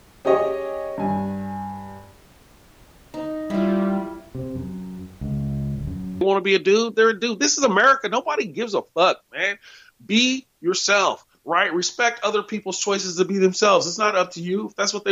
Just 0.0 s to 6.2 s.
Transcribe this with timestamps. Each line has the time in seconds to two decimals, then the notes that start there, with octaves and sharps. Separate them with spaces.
0.25 C#4 G4 G#4 C#5 D#5
0.98 G2 G#5
3.14 D#4
3.50 G3 E4 F4
4.35 C3
4.55 F#2
5.21 C#2
5.74 D1
5.87 F#2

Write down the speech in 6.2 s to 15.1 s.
want to be a dude. They're a dude. This is America. Nobody gives a fuck, man. Be yourself right? Respect other people's choices to be themselves. It's not up to you. If that's what they